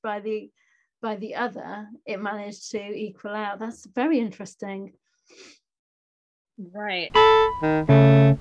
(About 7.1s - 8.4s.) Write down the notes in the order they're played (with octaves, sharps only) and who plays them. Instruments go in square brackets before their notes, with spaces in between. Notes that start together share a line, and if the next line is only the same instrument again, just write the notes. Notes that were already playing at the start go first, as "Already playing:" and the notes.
[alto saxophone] A4 [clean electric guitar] B5
[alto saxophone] D#3
[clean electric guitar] C#3 [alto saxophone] A3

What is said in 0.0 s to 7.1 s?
by the by the other, it managed to equal out. That's very interesting. Right.